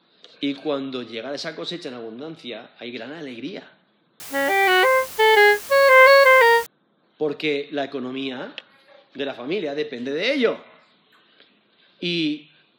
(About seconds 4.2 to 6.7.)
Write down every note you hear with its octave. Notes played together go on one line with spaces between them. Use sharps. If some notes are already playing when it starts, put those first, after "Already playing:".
C#4
G4
F#4
C5
A4
G#4
C#5
C5
C#5
C5
A#4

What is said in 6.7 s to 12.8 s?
porque la economía de la familia depende de ello. Y